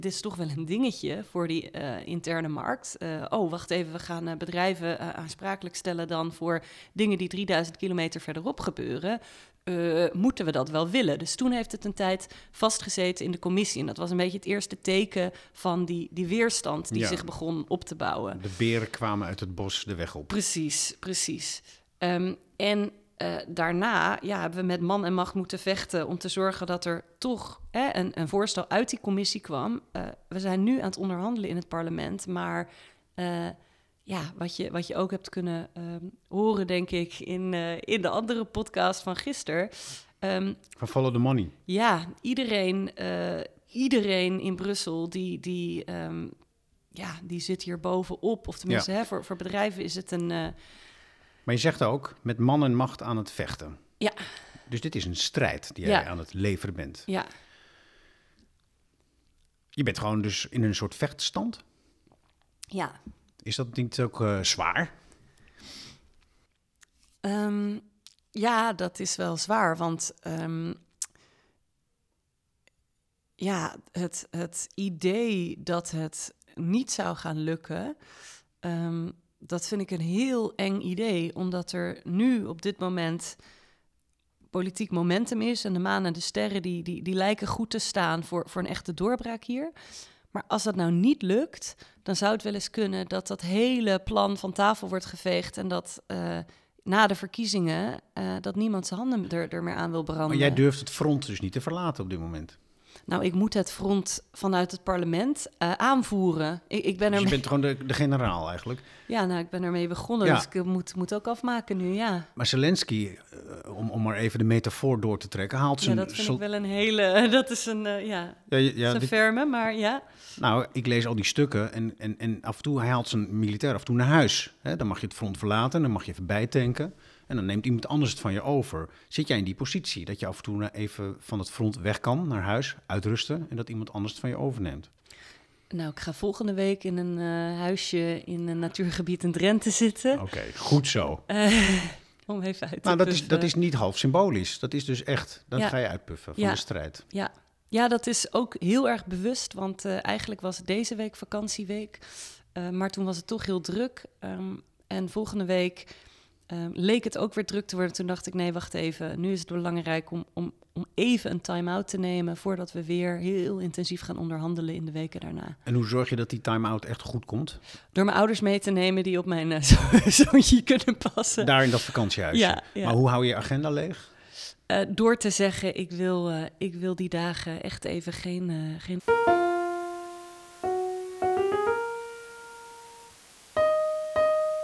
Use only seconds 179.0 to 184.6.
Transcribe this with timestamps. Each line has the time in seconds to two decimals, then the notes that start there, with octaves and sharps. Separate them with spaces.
179.08 A#4
179.27 F4
180.63 F#4
181.22 F#4
181.37 G4
181.52 G#4
181.67 A#4
183.57 D#5
184.16 D#5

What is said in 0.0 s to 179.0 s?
is toch wel een dingetje voor die interne markt. Oh, wacht even, we gaan bedrijven aansprakelijk stellen dan voor dingen die 3000 kilometer verderop gebeuren. Eh, moeten we dat wel willen? Dus toen heeft het een tijd vastgezeten in de commissie. En dat was een beetje het eerste teken van die, die weerstand die Ja. zich begon op te bouwen. De beren kwamen uit het bos de weg op. Precies, precies. Ehm, en eh, daarna ja, hebben we met man en macht moeten vechten om te zorgen dat er toch hè, een, een voorstel uit die commissie kwam. Eh, we zijn nu aan het onderhandelen in het parlement, maar ja, wat je, wat je ook hebt kunnen ehm, horen, denk ik, in, eh, in de andere podcast van gisteren. ehm, Van follow the money. ja, iedereen, eh, iedereen in Brussel die, die, ehm, ja, die zit hier bovenop. Of tenminste, hè, voor, voor bedrijven is het een... eh, Maar je zegt ook, met man en macht aan het vechten. Ja. Dus dit is een strijd die Ja. jij aan het leveren bent. ja, Je bent gewoon dus in een soort vechtstand. ja. Is dat niet ook eh, zwaar? Ehm, ja, dat is wel zwaar, want ehm, ja, het, het idee dat het niet zou gaan lukken, ehm, dat vind ik een heel eng idee, omdat er nu op dit moment politiek momentum is en de maan en de sterren die, die, die lijken goed te staan voor, voor een echte doorbraak hier. Maar als dat nou niet lukt, dan zou het wel eens kunnen dat dat hele plan van tafel wordt geveegd en dat eh, na de verkiezingen eh, dat niemand zijn handen er, er meer aan wil branden. Maar jij durft het front dus niet te verlaten op dit moment. Nou, ik moet het front vanuit het parlement eh, aanvoeren. Ik, ik ben Dus er je bent gewoon de, de generaal eigenlijk. ja, nou, ik ben ermee begonnen, Ja. dus ik moet, moet ook afmaken nu, ja. Maar Zelensky, eh, om, om maar even de metafoor door te trekken, haalt Ja, zijn... dat vind ik wel een hele, dat is een, eh, ja, Ja, ja, ja, dit- ferme, maar ja. Nou, ik lees al die stukken en, en, en af en toe, hij haalt zijn militair af en toe naar huis. Hè, dan mag je het front verlaten, dan mag je even bijtanken. En dan neemt iemand anders het van je over. Zit jij in die positie dat je af en toe even van het front weg kan, naar huis, uitrusten... en dat iemand anders het van je overneemt? Nou, ik ga volgende week in een eh, huisje in een natuurgebied in Drenthe zitten. Oké, goed zo. Eh, om even uit te Nou, dat is, dat is niet half symbolisch. Dat is dus echt, dan Ja. ga je uitpuffen van Ja. de strijd. Ja. ja, dat is ook heel erg bewust, want eh, eigenlijk was het deze week vakantieweek. Maar toen was het toch heel druk. Ehm, en volgende week ehm, leek het ook weer druk te worden. Toen dacht ik, nee, wacht even. Nu is het belangrijk om, om, om even een time-out te nemen... voordat we weer heel intensief gaan onderhandelen in de weken daarna. En hoe zorg je dat die time-out echt goed komt? Door mijn ouders mee te nemen die op mijn zo- zoontje kunnen passen. Daar in dat vakantiehuisje. Ja, ja. Maar hoe hou je je agenda leeg? Eh, door te zeggen, ik wil, eh, ik wil die dagen echt even geen, geen